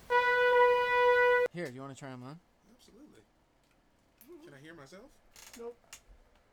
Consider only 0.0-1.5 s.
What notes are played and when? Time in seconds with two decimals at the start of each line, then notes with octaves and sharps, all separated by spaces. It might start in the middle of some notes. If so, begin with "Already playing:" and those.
0.11 B4
0.53 B4